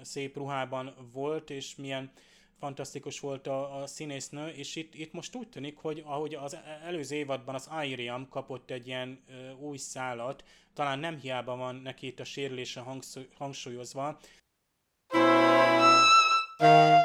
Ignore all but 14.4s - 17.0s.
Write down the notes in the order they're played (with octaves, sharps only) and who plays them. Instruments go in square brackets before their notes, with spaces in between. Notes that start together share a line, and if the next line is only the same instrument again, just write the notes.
[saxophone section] B2 C#4 E4 [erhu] C5
[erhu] E6
[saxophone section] D#3 [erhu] F5